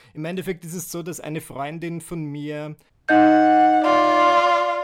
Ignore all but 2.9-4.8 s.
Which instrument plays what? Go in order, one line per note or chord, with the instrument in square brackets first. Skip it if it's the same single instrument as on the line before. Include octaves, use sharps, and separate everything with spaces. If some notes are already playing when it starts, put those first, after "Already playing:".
[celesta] D#4 D#5 G6 [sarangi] F#5
[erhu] F4 [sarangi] D5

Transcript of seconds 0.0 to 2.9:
Im Endeffekt ist es so, dass eine Freundin von mir